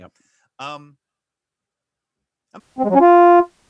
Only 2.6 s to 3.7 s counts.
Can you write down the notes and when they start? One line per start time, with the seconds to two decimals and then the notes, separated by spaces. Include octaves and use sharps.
2.79 C4
2.84 G#3
2.90 F#3
2.95 C#4
3.01 F4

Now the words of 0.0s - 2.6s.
Yep. Um I'm